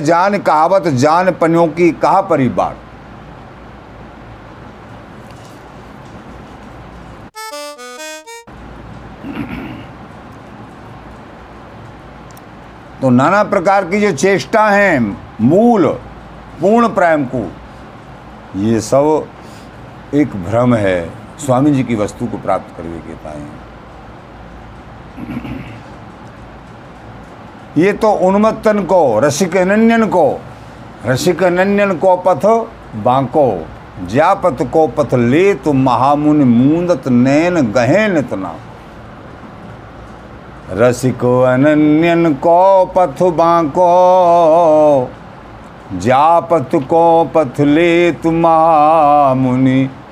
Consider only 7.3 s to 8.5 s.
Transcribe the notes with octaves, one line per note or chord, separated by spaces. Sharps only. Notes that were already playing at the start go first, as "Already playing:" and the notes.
A4
D4
B3
D#4
A#4